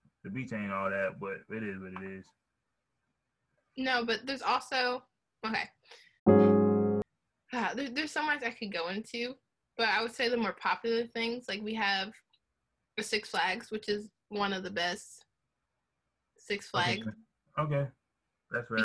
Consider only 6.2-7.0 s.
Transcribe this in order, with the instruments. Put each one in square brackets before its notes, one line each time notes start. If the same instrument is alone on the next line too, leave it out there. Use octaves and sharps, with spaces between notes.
[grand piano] G#2 F#3 C#4 G#4